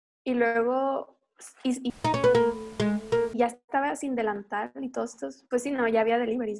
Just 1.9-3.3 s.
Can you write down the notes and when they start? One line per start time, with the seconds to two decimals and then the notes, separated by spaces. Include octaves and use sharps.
2.04 D#4
2.14 C#4
2.24 B3
2.35 A#3
2.80 G#3
3.12 A#3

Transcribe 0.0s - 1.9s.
y luego, y,